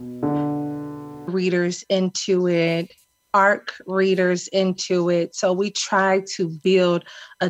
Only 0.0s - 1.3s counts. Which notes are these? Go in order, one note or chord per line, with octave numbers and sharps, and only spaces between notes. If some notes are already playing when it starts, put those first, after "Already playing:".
Already playing: B2
D3